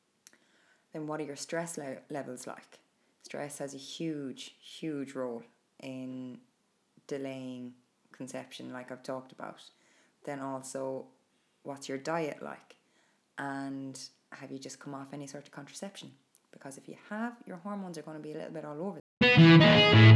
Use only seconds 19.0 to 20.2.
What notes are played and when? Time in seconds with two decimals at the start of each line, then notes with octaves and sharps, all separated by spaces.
19.22 B3
19.38 E3
19.60 A#2 D#4
19.74 G#4
19.93 A2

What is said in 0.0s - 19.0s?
then what are your stress le- levels like? Stress has a huge, huge role in delaying conception, like I've talked about. Then also, what's your diet like? And have you just come off any sort of contraception? Because if you have, your hormones are going to be a little bit all over